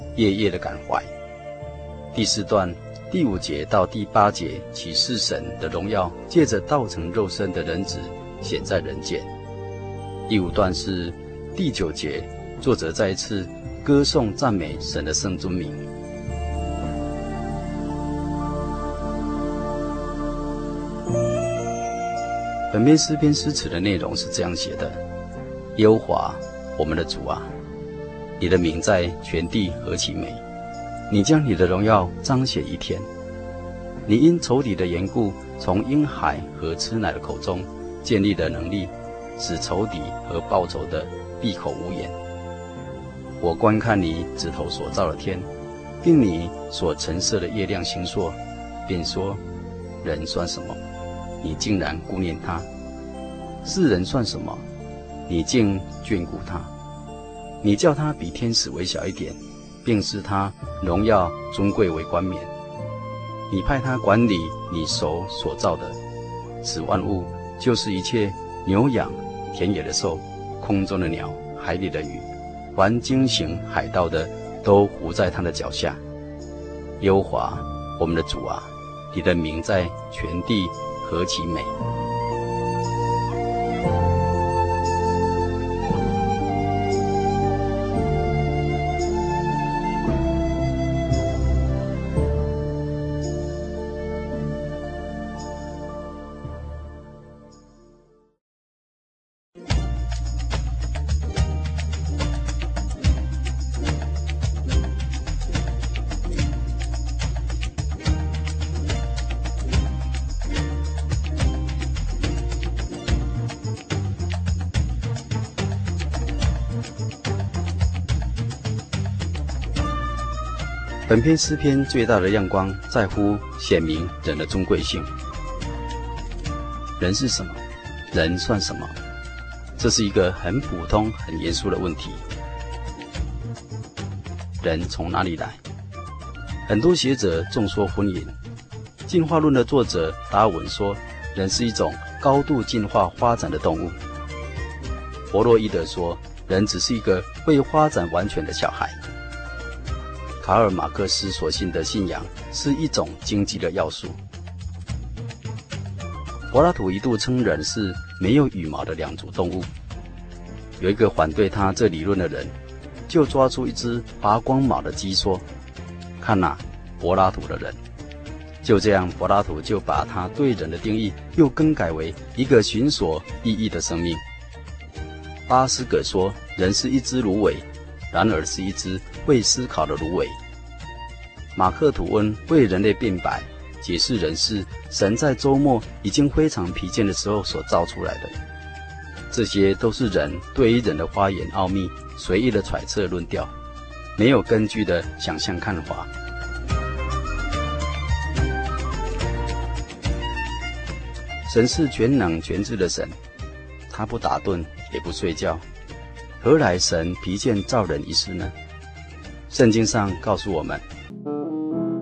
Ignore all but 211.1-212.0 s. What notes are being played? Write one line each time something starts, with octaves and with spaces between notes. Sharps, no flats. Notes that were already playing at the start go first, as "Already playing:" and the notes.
Already playing: C3 F3 G#3
D3
E3
D#3
C3 E3 F3 G#3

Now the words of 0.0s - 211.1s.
夜夜的感怀；第四段第五节到第八节启示神的荣耀，借着道成肉身的人子显在人间；第五段是第九节，作者再一次。歌颂赞美神的圣尊名。本篇诗篇诗词的内容是这样写的，耶和华，我们的主啊，你的名在全地何其美，你将你的荣耀彰显于天，你因仇敌的缘故，从婴孩和吃奶的口中建立的能力，使仇敌和报仇的闭口无言。我观看你指头所造的天，并你所陈设的月亮星宿，便说：人算什么？你竟然顾念他，世人算什么？你竟眷顾他。你叫他比天使微小一点，并使他荣耀尊贵为冠冕。你派他管理你手所造的，此万物就是一切牛羊、田野的兽、空中的鸟、海里的鱼，凡经行海盗的，都伏在他的脚下。耶和华，我们的主啊，你的名在全地。何其美！本篇诗篇最大的亮光在乎显明人的尊贵性。人是什么？人算什么？这是一个很普通、很严肃的问题。人从哪里来？很多学者众说纷纭。进化论的作者达尔文说，人是一种高度进化发展的动物。弗洛伊德说，人只是一个未发展完全的小孩。卡尔马克思所信的信仰是一种经济的要素。柏拉图一度称人是没有羽毛的两足动物。有一个反对他这理论的人，就抓出一只拔光毛的鸡说：“看呐，柏拉图的人。”就这样，柏拉图就把他对人的定义又更改为一个寻索意义的生命。巴斯葛说：“人是一只芦苇。”然而是一只会思考的芦苇。马克吐温为人类辩白，解释人是神在周末已经非常疲倦的时候所造出来的。这些都是人对于人的花言奥秘随意的揣测论调，没有根据的想象看法。神是全能全知的神，他不打盹也不睡觉。何来神疲倦造人一事呢？圣经上告诉我们，